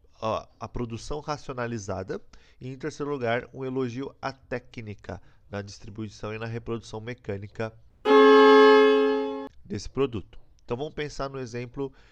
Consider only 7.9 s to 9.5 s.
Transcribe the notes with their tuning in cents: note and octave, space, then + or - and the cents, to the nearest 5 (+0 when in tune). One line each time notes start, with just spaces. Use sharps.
C#4 -45 G#4 +45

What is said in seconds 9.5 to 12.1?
desse produto. Então vamos pensar no exemplo